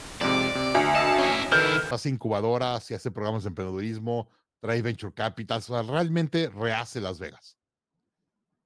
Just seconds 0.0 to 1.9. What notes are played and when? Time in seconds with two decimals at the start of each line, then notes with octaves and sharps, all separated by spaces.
0.21 F2 G#2 C3 D5
0.55 C3
0.75 D2 C#7
0.95 D#5 A5 E6
1.18 C#4 E4
1.52 D#3 E4 A4 B4 F6 G6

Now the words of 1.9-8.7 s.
hace incubadoras y hace programas de emprendedurismo, trae venture capital, o sea, realmente rehace Las Vegas.